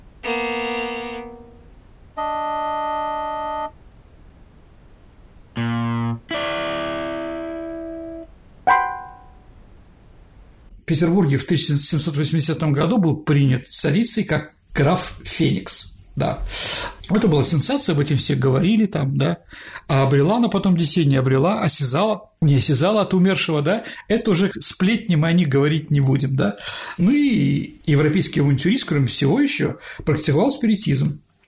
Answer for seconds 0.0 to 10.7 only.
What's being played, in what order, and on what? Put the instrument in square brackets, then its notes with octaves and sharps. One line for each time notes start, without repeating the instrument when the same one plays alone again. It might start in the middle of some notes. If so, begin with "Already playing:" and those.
[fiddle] A#3 B3
[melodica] D4 D#5
[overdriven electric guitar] A#2
E4 D5
[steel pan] F#5 G5 B5 C6